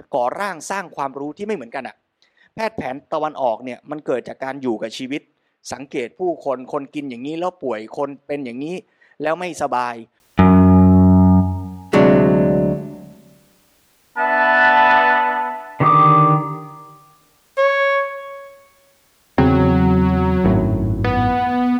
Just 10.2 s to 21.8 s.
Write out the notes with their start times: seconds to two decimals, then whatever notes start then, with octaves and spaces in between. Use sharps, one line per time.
10.39 F#2
11.93 D2 C3 F#3 G#3 D4
14.18 B3 D4 B4 E5 A5
15.80 D3 D#3 G4 D6 D#6
17.58 C#5
19.38 E2 C#3 F#3 C4
20.44 G#1 F#2 A2
21.04 B3